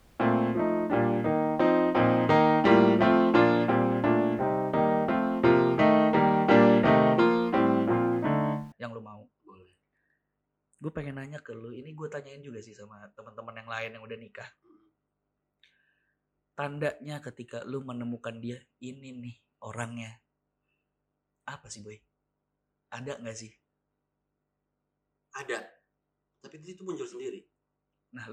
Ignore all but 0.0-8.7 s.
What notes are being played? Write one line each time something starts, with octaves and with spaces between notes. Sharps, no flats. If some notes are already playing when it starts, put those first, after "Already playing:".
A#2 A3 C4
F3 A3 D#4
A#2 G3 D4
D#3 A#3 D#4
F3 C4 D#4
A#2 F3 C4 D#4
D#3 A#3 D#4
A2 G3 A#3 F4
F3 A3 C4 F4
A#2 F3 A#3 D4 F4
A#2 G3 C4
A#2 A3 D4 F4
C3 G3 C4 D#4
D#3 G3 A#3 D#4
F3 A3 C4 F4
C3 F3 A#3 F4
D#3 A3 D#4
D#3 G3 A#3
A#2 G3 A#3 D4
C3 D#3 A3 D#4
F3 A#3 F4
A2 G3 C4
A#2 F3 C4 F4
D3 A3 D#4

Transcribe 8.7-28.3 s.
yang lu mau. boleh Gue pengen nanya ke lu, ini gue tanyain juga sih sama teman-teman yang lain yang udah nikah. tandanya ketika lu menemukan dia ini nih orangnya. Apa sih boy? Ada nggak sih? Ada. Tapi itu muncul sendiri. Nah